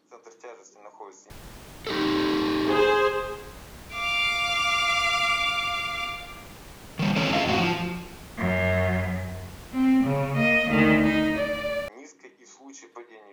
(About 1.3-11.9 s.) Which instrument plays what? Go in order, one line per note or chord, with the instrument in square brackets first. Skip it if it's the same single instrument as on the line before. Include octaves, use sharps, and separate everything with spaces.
[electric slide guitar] D#4 G4 A4
[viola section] G#4 C5
[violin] F5 D6
[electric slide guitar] D#3 G3
G#3 C4 C#4 A4 C#5
C#4 G4 G#4 D#5 F5
F2 A2 F#4
F3
[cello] F#2
C4
C#3
A#3 D#5
D2 D#3
D#4
D5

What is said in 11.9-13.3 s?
низко, и в случае падения